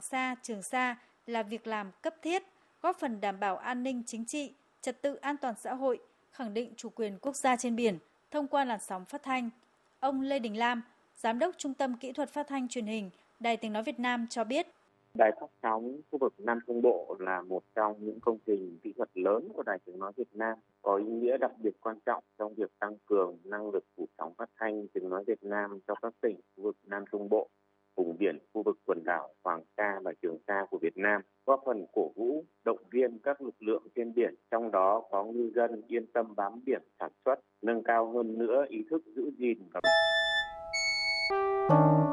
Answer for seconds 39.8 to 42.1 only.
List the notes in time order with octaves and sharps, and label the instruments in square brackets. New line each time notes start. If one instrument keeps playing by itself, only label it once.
[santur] E5 G#5 [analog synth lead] A6
[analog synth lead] C#7
G4
[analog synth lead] D#3 [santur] C#4 D4